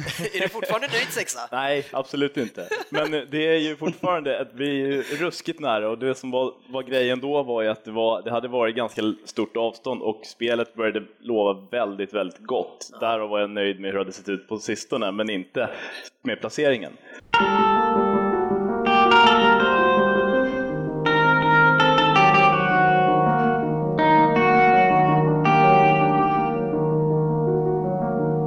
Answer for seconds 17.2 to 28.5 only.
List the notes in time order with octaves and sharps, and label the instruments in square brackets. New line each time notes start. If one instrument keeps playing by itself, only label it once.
[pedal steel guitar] A#4
[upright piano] G3 [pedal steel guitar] A4
[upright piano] G3
A#3
G3
G3
F#4
G3
A#3
[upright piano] A#3 [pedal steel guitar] G4
[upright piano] F#4
[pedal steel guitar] A#4
[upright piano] A#3 [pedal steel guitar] A4
[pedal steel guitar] A#4
[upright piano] G3
[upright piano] G3 [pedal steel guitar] C5
[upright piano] F#4
G3
G3
C4
C4
D#3
D#3
[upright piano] D#3 [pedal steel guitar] A#4
[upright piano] C4
[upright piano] D#3 [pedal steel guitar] A#4
[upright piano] C4
[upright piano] C4 [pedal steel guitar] A4
[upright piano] D#3 [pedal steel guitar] A4
[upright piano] F#3 [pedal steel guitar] G4
[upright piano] F#3 [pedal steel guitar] G4
[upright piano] F#3 [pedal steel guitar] F#4
[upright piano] D#3
F#3
D#3
A#3
A#3
D#3
F#3
[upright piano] D#3 [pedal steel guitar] D#4
[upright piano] A#3
[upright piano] A#3 [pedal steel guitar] F#4
[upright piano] A#3
F#3
D#3
D#3
D4
[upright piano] A#3 [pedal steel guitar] G4
[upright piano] F#3
D#3
D4
D#3
A#3
F#3
D#3
D#3
D#3
A#3
F#4
F#4
F#3
A#3
D#3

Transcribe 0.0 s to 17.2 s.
Är du fortfarande nöjd sexa? Nej, absolut inte. Men det är ju fortfarande att vi är ruskigt nära och det som var, var grejen då var ju att det, var, det hade varit ganska stort avstånd och spelet började lova väldigt, väldigt gott. Därav var jag nöjd med hur det hade sett ut på sistone, men inte med placeringen.